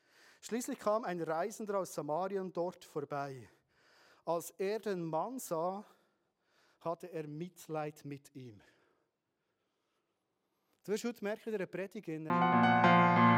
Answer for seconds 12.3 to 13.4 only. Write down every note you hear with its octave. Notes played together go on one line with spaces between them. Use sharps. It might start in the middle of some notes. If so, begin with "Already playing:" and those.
Already playing: B2 F3
F#5
A#2
F#5
F3 F5
A#2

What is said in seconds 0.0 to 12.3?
Schließlich kam ein Reisender aus Samarien dort vorbei. Als er den Mann sah, hatte er Mitleid mit ihm. Du wirst heute merken in der Predigt,